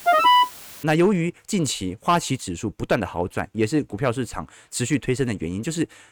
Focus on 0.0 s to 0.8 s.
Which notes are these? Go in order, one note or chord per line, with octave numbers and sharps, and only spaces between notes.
F5
D#5
E6
B5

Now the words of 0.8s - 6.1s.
那由于近期花旗指数不断的好转，也是股票市场持续推升的原因，就是